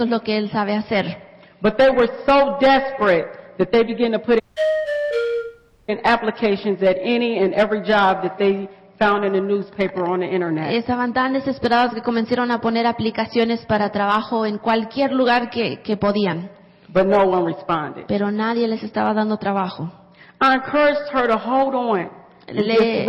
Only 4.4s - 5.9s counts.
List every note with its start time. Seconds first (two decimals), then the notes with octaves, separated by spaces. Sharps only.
4.57 D#5
4.86 D5
5.12 A#4